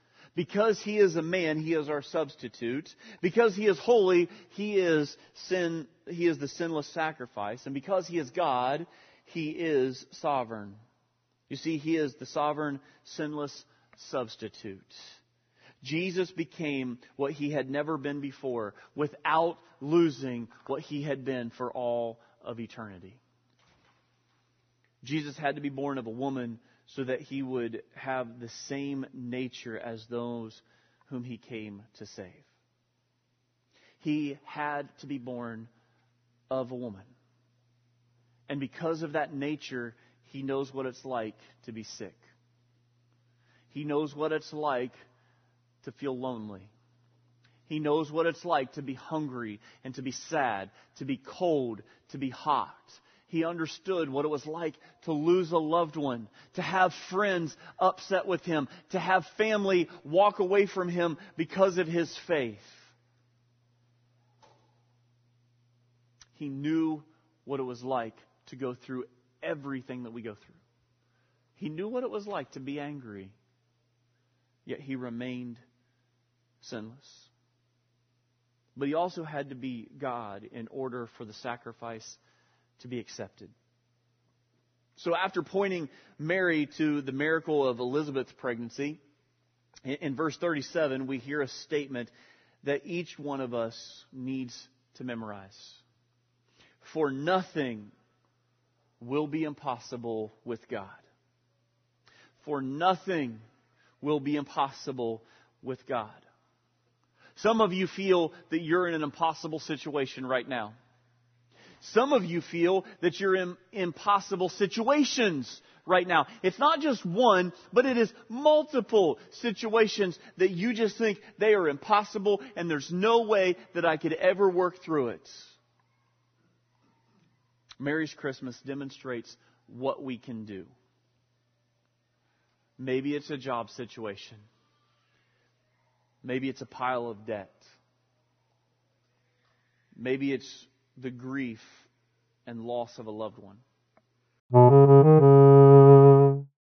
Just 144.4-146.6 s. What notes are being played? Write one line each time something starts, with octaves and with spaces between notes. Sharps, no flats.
B2
C#3
C#3
D#3
C#3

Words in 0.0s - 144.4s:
Because he is a man, he is our substitute. Because he is holy, he is sin, he is the sinless sacrifice. And because he is God, he is sovereign. You see, he is the sovereign, sinless substitute. Jesus became what he had never been before without losing what he had been for all of eternity. Jesus had to be born of a woman so that he would have the same nature as those whom he came to save. He had to be born of a woman. And because of that nature, he knows what it's like to be sick. He knows what it's like to feel lonely. He knows what it's like to be hungry and to be sad, to be cold, to be hot. He understood what it was like to lose a loved one, to have friends upset with him, to have family walk away from him because of his faith. He knew what it was like to go through everything that we go through. He knew what it was like to be angry, yet he remained sinless. But he also had to be God in order for the sacrifice to be accepted. So after pointing Mary to the miracle of Elizabeth's pregnancy, in verse 37, we hear a statement that each one of us needs to memorize. For nothing will be impossible with God. For nothing will be impossible with God. Some of you feel that you're in an impossible situation right now. Some of you feel that you're in impossible situations right now. It's not just one, but it is multiple situations that you just think they are impossible and there's no way that I could ever work through it. Mary's Christmas demonstrates what we can do. Maybe it's a job situation. Maybe it's a pile of debt. Maybe it's the grief and loss of a loved one.